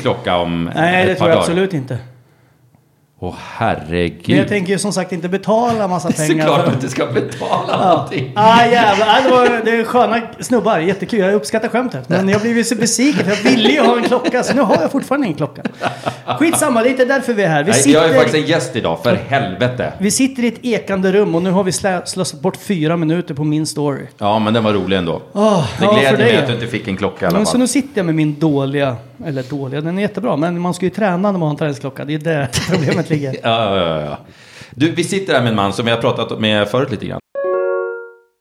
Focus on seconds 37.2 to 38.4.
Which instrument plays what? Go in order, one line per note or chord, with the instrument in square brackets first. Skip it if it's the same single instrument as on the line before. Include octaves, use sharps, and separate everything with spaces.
[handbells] C#5
F#4
A#4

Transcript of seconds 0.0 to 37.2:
klocka om Nej, ett det par tror jag dagar? absolut inte. Åh Men herregud. jag tänker ju som sagt inte betala massa det är pengar. såklart för- att du ska betala Ja. någonting. Ah, jävlar. Ah, det, var, det är sköna snubbar, jättekul. Jag uppskattar skämtet. Men jag blev ju så besviken för jag ville ju ha en klocka. Så nu har jag fortfarande ingen klocka. Skitsamma, det är inte därför vi är här. Vi Nej, sitter, jag är faktiskt en gäst idag, för helvete. vi sitter i ett ekande rum och nu har vi slösat bort fyra minuter på min story. Ja, men den var rolig ändå. Oh, Det ja, gläder för mig att du inte fick en klocka i alla Men så fall. nu sitter jag med min dåliga, eller dåliga, den är jättebra. Men man ska ju träna när man har en träningsklocka. Det är där problemet ligger. Ja, ja, ja. Du, vi sitter här med en man som vi har pratat med förut lite grann.